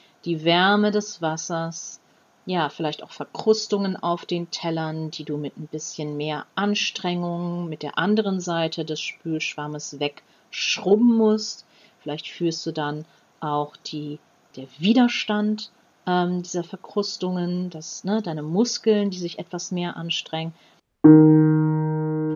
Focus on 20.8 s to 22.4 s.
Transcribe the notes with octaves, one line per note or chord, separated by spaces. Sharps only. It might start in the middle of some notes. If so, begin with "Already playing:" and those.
D#3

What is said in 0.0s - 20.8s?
Die Wärme des Wassers, ja, vielleicht auch Verkrustungen auf den Tellern, die du mit ein bisschen mehr Anstrengung mit der anderen Seite des Spülschwammes wegschrubben musst. Vielleicht fühlst du dann auch die, der Widerstand ähm, dieser Verkrustungen, das, ne, deine Muskeln, die sich etwas mehr anstrengen.